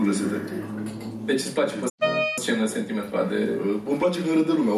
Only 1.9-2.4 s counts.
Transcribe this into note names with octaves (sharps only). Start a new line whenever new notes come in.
C#3 F3 A#3 D#5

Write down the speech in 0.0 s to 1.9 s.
râsete. Deci îți place pe